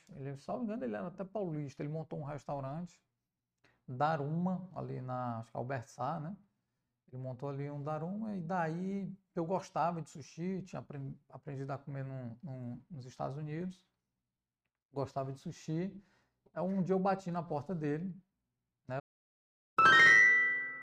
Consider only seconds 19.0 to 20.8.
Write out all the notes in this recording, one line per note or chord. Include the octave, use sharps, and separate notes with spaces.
E6
G6
A#6
C7
B6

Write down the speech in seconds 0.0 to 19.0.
Ele, salvo engano, ele era até paulista. Ele montou um restaurante Daruma, ali na, acho que Albert Sá, né? Ele montou ali um Daruma e daí eu gostava de sushi, tinha aprendido a comer num, num, nos Estados Unidos, gostava de sushi. Aí um dia eu bati na porta dele, né?